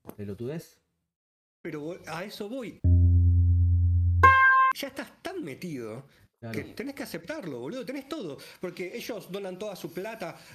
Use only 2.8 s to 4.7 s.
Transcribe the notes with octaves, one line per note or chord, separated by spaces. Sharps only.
F2
C5